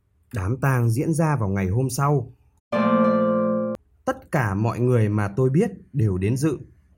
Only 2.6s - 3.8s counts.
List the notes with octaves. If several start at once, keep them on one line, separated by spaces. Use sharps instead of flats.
A#2 F3 A3 D5
D5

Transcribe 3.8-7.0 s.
Tất cả mọi người mà tôi biết đều đến dự.